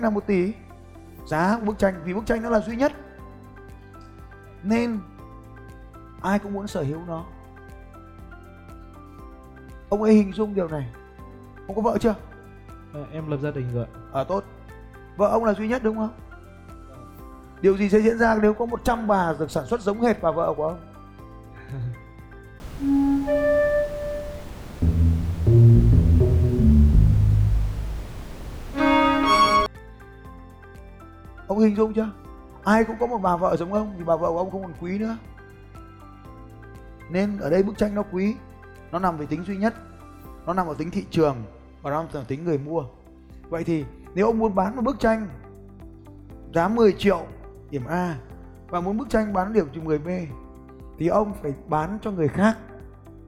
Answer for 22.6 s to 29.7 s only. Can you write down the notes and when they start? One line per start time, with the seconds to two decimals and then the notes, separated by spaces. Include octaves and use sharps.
22.78 C#4
23.27 D5
24.82 E2
25.47 A#2
25.75 A1
25.93 E2
26.20 B2
26.59 D2
26.93 G#1
28.75 C#4 D#4
29.26 G#3 C#6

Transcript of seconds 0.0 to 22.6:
là 1 tỷ. Giá của bức tranh vì bức tranh nó là duy nhất nên ai cũng muốn sở hữu nó. Ông ấy hình dung điều này. Ông có vợ chưa? À, em lập gia đình rồi à tốt. Vợ ông là duy nhất đúng không? Điều gì sẽ diễn ra nếu có 100 bà được sản xuất giống hệt bà vợ của ông?